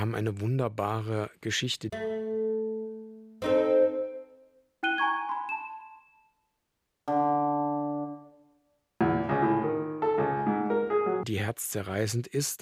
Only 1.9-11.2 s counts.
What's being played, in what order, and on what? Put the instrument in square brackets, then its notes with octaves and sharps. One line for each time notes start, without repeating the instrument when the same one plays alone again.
[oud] A3
C4 D#4 A4
[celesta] E4 G5 F#6 D#7 G7
G#5 A#5 C#6 G#6
B5 C6
A5 E7
[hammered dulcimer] D3
[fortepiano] E2
C#2
A2
D#3
A4
C#2
G#2
A#4
G#4
F#3